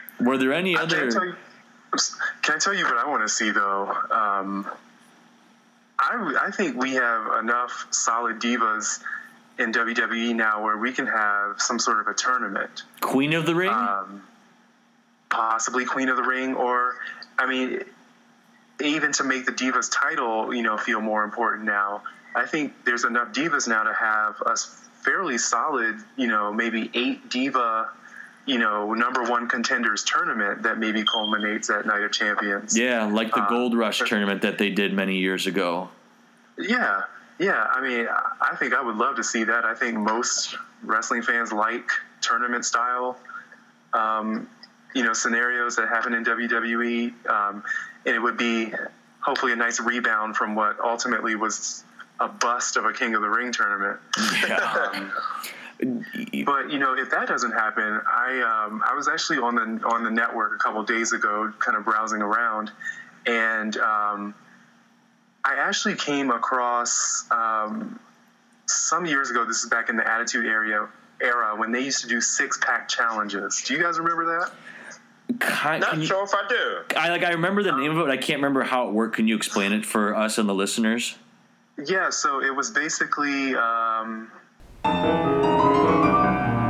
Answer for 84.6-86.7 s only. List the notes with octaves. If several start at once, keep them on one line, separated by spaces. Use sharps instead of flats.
F2 A5
E3
C#3
F2 A#5
C#3 B5
C6
E3 C#6
C2 D6
C2
A#2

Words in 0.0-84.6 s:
Were there any I, other? tell you, can I tell you what I want to see though? Um, I I think we have enough solid divas in WWE now where we can have some sort of a tournament, Queen of the Ring? um, possibly Queen of the Ring, or I mean, even to make the divas title, you know, feel more important now. I think there's enough divas now to have a fairly solid, you know, maybe eight diva, you know, number one contenders tournament that maybe culminates at Night of Champions. yeah, like the uh, Gold Rush tournament that they did many years ago. Yeah, yeah. I mean, I I think I would love to see that. I think most wrestling fans like tournament style, um, you know, scenarios that happen in WWE, um, and it would be hopefully a nice rebound from what ultimately was a bust of a King of the Ring tournament. Um, but you know, if that doesn't happen, I um, I was actually on the on the network a couple days ago, kind of browsing around, and um, I actually came across um, some years ago. This is back in the Attitude area era when they used to do six pack challenges. Do you guys remember that? Not can you- sure if I do. I like I remember the name of it, but I can't remember how it worked. Can you explain it for us and the listeners? Yeah, so it was basically um,